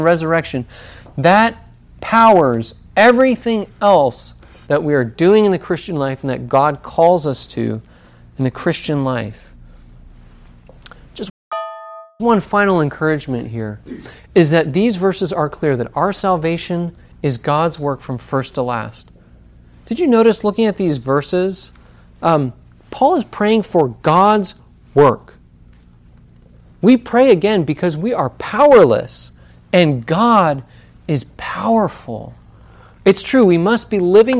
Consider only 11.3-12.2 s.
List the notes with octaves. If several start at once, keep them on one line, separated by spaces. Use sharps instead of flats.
E5 A5 D#6